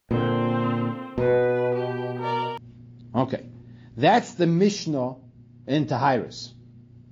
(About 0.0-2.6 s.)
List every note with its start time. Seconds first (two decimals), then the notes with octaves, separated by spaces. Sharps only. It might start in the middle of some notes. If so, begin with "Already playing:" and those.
0.11 A#2 D3 C4
1.18 B2 B4
1.75 G4
2.20 A#4 D5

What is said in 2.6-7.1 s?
Okay, that's the Mishnah in Tahiris.